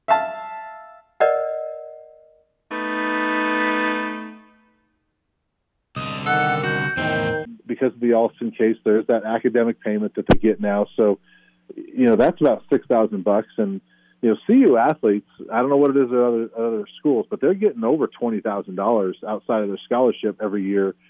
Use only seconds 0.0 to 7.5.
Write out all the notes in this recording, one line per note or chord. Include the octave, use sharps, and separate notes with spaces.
E5 F5 A5
A#4 B4 D5 D#5 F#5
A3 B3 D#4
C2 D3 D#5
D#3 A4 F#5 F#6
F#4 G6
E2 A2 D#3 C4